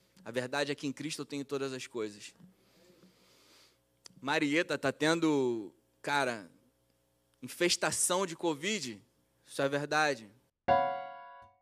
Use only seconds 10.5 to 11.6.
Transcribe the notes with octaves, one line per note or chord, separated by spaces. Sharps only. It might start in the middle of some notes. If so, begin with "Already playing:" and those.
C#5 F5 F#5 B5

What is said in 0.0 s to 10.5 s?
A verdade é que em Cristo eu tenho todas as coisas. Marieta está tendo, cara, infestação de Covid. Isso é verdade.